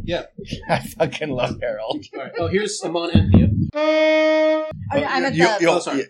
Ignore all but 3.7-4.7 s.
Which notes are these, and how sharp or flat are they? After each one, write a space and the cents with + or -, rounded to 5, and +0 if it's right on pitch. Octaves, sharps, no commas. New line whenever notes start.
D#4 +5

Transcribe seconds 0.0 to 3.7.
die. I fucking love Harold. All right. Oh, here's Amon and Thea.